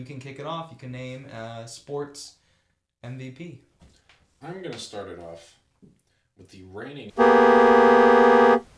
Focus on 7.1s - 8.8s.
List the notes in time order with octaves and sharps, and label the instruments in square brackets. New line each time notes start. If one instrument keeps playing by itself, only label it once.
[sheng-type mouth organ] A#3 B3 G4 G#4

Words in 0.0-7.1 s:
can kick it off. You can name uh, sports MVP. I'm gonna start it off with the reigning